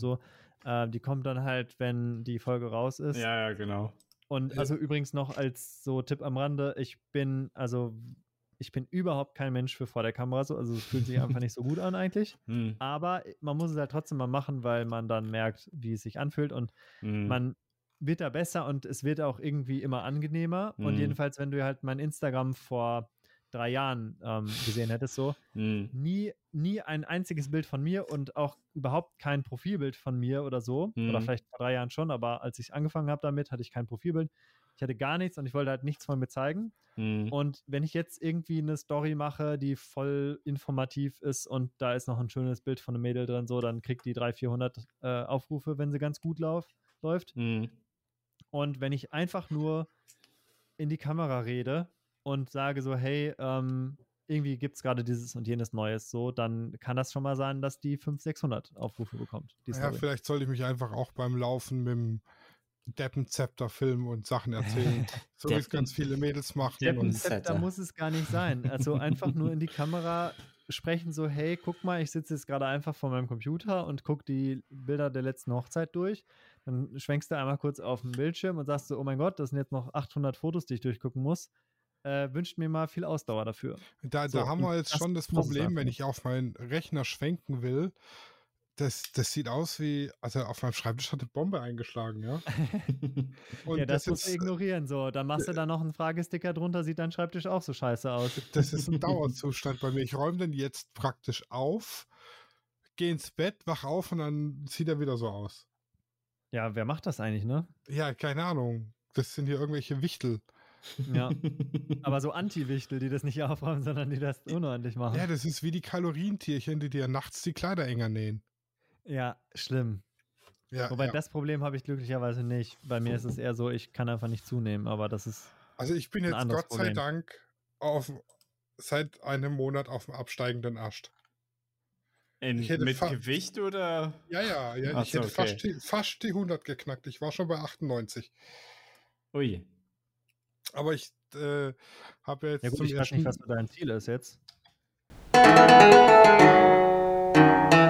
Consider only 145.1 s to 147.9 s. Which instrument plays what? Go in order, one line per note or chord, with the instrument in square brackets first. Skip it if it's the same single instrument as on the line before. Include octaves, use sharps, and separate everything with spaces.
[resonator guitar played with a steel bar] B3
G#2 E3 A3
B3
B3
G#3
B3
A3
G#3
G#2 D#3 F#3
F#2 D#3
E3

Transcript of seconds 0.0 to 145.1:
so. Äh, die kommt dann halt, wenn die Folge raus ist. Ja, ja, genau. Und also übrigens noch als so Tipp am Rande, ich bin, also ich bin überhaupt kein Mensch für vor der Kamera so, also es fühlt sich einfach nicht so gut an eigentlich. Hm. Aber man muss es halt trotzdem mal machen, weil man dann merkt, wie es sich anfühlt und hm. man wird da besser und es wird auch irgendwie immer angenehmer. Hm. Und jedenfalls, wenn du halt mein Instagram vor drei Jahren ähm, gesehen hättest, so hm. nie, nie ein einziges Bild von mir und auch überhaupt kein Profilbild von mir oder so. Hm. Oder vielleicht vor drei Jahren schon, aber als ich angefangen habe damit, hatte ich kein Profilbild. Ich hatte gar nichts und ich wollte halt nichts von mir zeigen. Hm. Und wenn ich jetzt irgendwie eine Story mache, die voll informativ ist und da ist noch ein schönes Bild von einem Mädel drin, so, dann kriegt die 300, 400 äh, Aufrufe, wenn sie ganz gut lauf, läuft. Hm. Und wenn ich einfach nur in die Kamera rede und sage so, hey, ähm, irgendwie gibt es gerade dieses und jenes Neues, so, dann kann das schon mal sein, dass die 500, 600 Aufrufe bekommt. Ja, vielleicht sollte ich mich einfach auch beim Laufen mit dem Deppenzepter filmen und Sachen erzählen, so wie es ganz viele Mädels machen. Deppenzepter muss es gar nicht sein. Also einfach nur in die Kamera sprechen, so, hey, guck mal, ich sitze jetzt gerade einfach vor meinem Computer und gucke die Bilder der letzten Hochzeit durch. Dann schwenkst du einmal kurz auf den Bildschirm und sagst so, oh mein Gott, das sind jetzt noch 800 Fotos, die ich durchgucken muss äh, wünscht mir mal viel Ausdauer dafür. Da, so, da haben wir jetzt schon das Problem, wenn ich auf meinen Rechner schwenken will. Das, das sieht aus wie, also auf meinem Schreibtisch hat eine Bombe eingeschlagen, ja. Ja, das, das musst du ignorieren, so. Dann machst du da noch einen Fragesticker drunter, sieht dein Schreibtisch auch so scheiße aus. Das ist ein Dauerzustand bei mir. Ich räume den jetzt praktisch auf, gehe ins Bett, wach auf und dann sieht er wieder so aus. Ja, wer macht das eigentlich, ne? Ja, keine Ahnung. Das sind hier irgendwelche Wichtel. Ja. Aber so Anti-Wichtel, die das nicht aufräumen, sondern die das unordentlich machen. Ja, das ist wie die Kalorientierchen, die dir nachts die Kleider enger nähen. Ja, schlimm. Ja, Wobei ja. das Problem habe ich glücklicherweise nicht. Bei mir ist es eher so, ich kann einfach nicht zunehmen, aber das ist. Also ich bin jetzt Gott sei Problem. Dank auf, seit einem Monat auf dem absteigenden Ast. In, mit Gewicht oder? Ja, ja, ja. Ach ich hätte okay. fast, die, fast die 100 geknackt. Ich war schon bei 98. Ui. Aber ich äh, habe jetzt. Ja gut, ich weiß nicht, was dein Ziel ist jetzt.